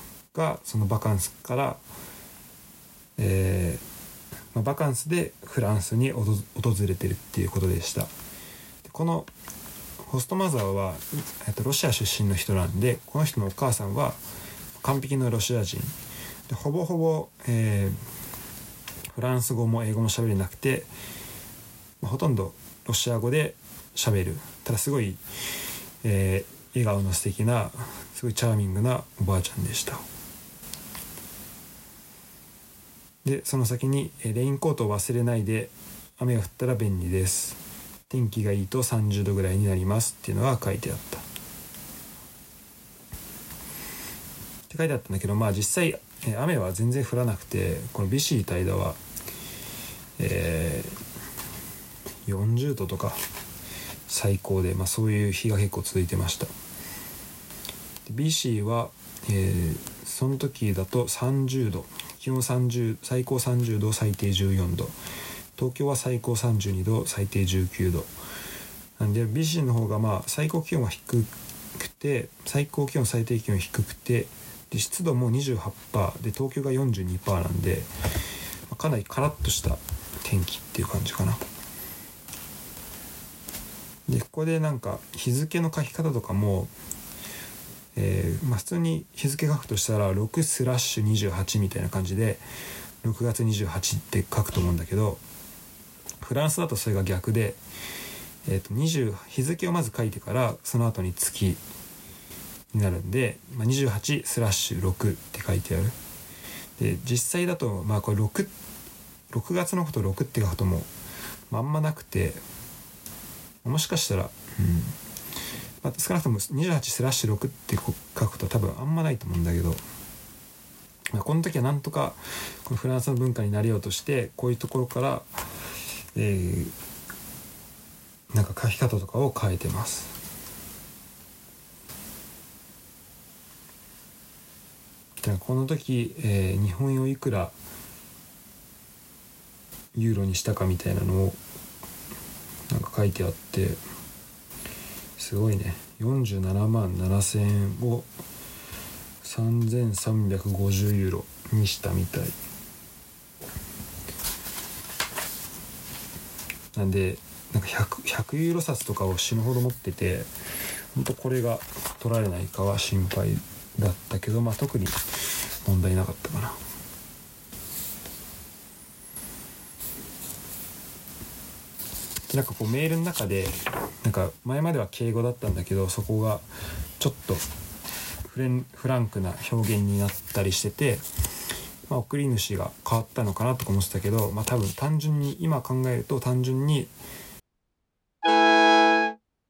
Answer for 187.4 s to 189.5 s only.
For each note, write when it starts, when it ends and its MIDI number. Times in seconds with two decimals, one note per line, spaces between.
188.25 189.06 57
188.25 189.06 64
188.25 189.06 71
188.25 189.06 80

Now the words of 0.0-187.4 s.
がそのバカンスから、えーまあ、バカンスでフランスに訪れてるっていうことでした。このホストマザーは、えっと、ロシア出身の人なんでこの人のお母さんは完璧なロシア人。でほぼほぼ、えーフランス語も英語も喋れなくて、まあ、ほとんどロシア語で喋る。ただすごい、えー、笑顔の素敵なすごいチャーミングなおばあちゃんでした。でその先に「レインコートを忘れないで雨が降ったら便利です」「天気がいいと30度ぐらいになります」っていうのが書いてあった。って書いてあったんだけどまあ実際雨は全然降らなくてこのビシータイダは えー、40度とか 最高で、まあ、そういう日が結構続いてました。BC は、えー、その時だと30度 気温30最高30度最低14度 東京は最高32度最低19度 なんで BC の方がまあ最高気温は低 くて最高気温最低気温低くて で湿度も28%で東京が42%なんで、まあ、かなりカラッとした天気っていう感じかな。でここでなんか日付の書き方とかも、えー、まあ、普通に日付書くとしたら6スラッシュ28みたいな感じで 6月28って書くと思うんだけど フランスだとそれが逆で、えー、と20日付をまず書いてからその後に月 になるんで、まあ、28スラッシュ6って書いてある。で実際だとまあこれ6 6月のこと6って書くとも まあんまなくてもしかしたら、うん まあ、少なくとも28スラッシュ6って書くことは多分あんまないと思うんだけど、まあ、この時はなんとかこのフランスの文化になれようとしてこういうところから、えー、なんか書き方とかを変えてます。この時、えー、日本円をいくらユーロにしたかみたいなのをなんか書いてあってすごいね。47万7,000円を 3350ユーロにしたみたい。なんで なんか 100, 100ユーロ札とかを死ぬほど持ってて 本当これが取られないかは心配だったけどまあ特に問題なかったかな。なんかこうメールの中でなんか前までは敬語だったんだけどそこがちょっとフランクな表現になったりしてて、まあ、送り主が変わったのかなとか思ってたけど、まあ、多分単純に今考えると単純に